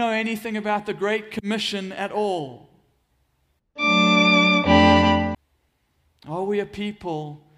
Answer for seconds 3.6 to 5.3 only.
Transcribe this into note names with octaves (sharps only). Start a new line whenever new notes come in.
F#3 A3 D4 D6
F2 A3 D4 G4 B5